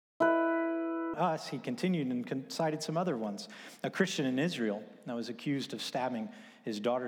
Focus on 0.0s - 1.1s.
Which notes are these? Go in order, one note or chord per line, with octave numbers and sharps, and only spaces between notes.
E4 B4